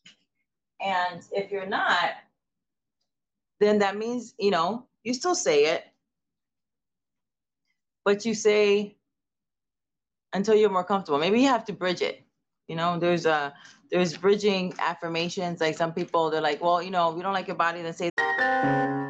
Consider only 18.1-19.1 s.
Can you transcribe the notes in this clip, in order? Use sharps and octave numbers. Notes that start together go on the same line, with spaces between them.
G4 A#4 C6 A#6
C4 B4 C5 A6
C#3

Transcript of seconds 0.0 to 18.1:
And if you're not, then that means, you know, you still say it, but you say until you're more comfortable. Maybe you have to bridge it. You know, there's a there's bridging affirmations. Like some people, they're like, well, you know, you don't like your body, then say